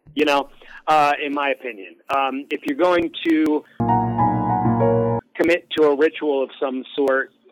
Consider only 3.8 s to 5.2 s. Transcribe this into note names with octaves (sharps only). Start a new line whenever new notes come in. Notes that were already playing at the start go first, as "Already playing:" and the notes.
Already playing: B1 A#2 G#5
F#5 A#5
B1 G#5 B5
F#5 A#5
A#2
A#4 C#5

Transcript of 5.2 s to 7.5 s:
commit to a ritual of some sort,